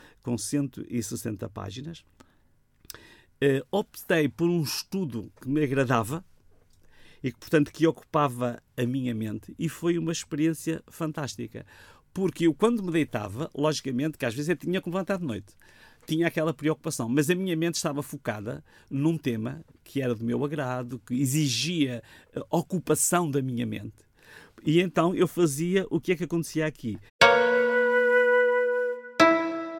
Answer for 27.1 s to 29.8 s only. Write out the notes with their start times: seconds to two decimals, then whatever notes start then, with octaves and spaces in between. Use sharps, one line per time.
27.21 A#3 B4 C#5
29.20 E4